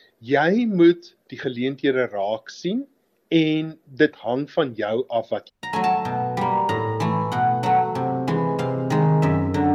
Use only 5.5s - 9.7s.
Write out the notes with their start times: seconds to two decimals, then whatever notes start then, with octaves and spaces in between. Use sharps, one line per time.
5.63 A#5
5.73 F#3 A3 G#5
5.84 A5
6.05 B2
6.37 G3 A#3
6.69 A2 A#5
7.00 E3 A3
7.32 B2 F#5
7.63 F#3 A3 F#5
7.95 C3
8.28 E3 G#3
8.59 C3 F5
8.90 D#3 G#3
9.22 F#2 E5
9.54 D3 F#3